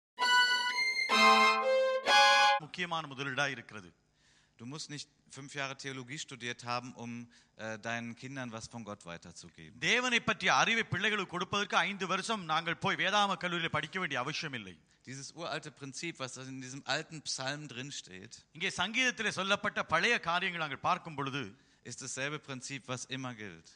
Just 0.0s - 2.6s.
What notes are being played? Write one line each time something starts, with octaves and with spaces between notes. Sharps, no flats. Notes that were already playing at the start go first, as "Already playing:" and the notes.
B5 F#6
C7
A3 G5 C6 D#6 E6
C5
C#5 G#5 C6 D6 F#6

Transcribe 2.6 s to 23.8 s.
முக்கியமான முதலீடாக இருக்கிறது Du musst nicht fünf Jahre Theologie studiert haben, um äh, deinen Kindern was von Gott weiterzugeben. தேவனை பற்றிய அறிவை பிள்ளைகளுக்கு கொடுப்பதற்கு ஐந்து வருஷம் நாங்கள் போய் வேதாம கல்லூரியில் படிக்க வேண்டிய அவசியம் இல்லை Dieses uralte Prinzip, was in diesem alten Psalm drin steht, இங்கே சங்கீதத்திலே சொல்லப்பட்ட பழைய காரியங்கள் நாங்கள் பார்க்கும் பொழுது ist dasselbe Prinzip, was immer gilt.